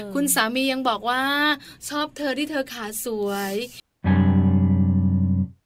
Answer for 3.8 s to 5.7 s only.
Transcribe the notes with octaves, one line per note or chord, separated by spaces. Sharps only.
F#2 C3 G3 D4 G#5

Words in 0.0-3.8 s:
คุณสามียังบอกว่าชอบเธอที่เธอขาสวย